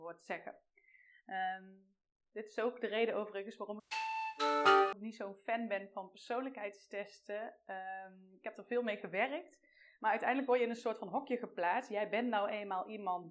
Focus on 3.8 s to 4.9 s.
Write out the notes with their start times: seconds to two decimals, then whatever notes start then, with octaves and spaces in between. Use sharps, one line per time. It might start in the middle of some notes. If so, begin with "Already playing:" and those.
3.92 A5
4.40 D4 A4 E6
4.66 G4 D5 D#6 F6